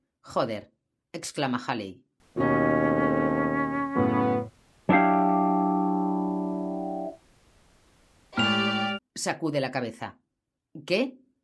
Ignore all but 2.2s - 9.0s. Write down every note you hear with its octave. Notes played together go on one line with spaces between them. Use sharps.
D#2 B2 C#4 D#4
A3 C4
F#2 A2 C#3 B3
F#3 D4 E4 G4 F5
A2 G#3 G4 D5 F6 F7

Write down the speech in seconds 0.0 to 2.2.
Joder, exclama Halley.